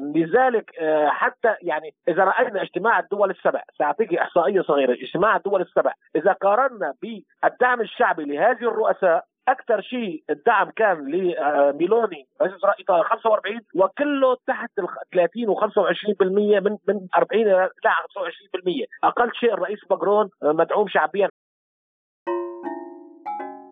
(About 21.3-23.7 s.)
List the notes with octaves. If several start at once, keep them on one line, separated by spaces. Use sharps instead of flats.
F4 C#5 E5 A#5 C6
C#4 D4 E4 E5
F#5 G#5 E6
C#4 F#4 D#5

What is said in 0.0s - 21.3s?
لذلك آه حتى يعني إذا رأينا اجتماع الدول السبع سأعطيك إحصائية صغيرة اجتماع الدول السبع إذا قارنا بالدعم الشعبي لهذه الرؤساء أكثر شيء الدعم كان لميلوني وزراء ايطاليا 45 وكله تحت ال 30 و25% من من 40 إلى 25% أقل شيء الرئيس ماكرون مدعوم شعبيا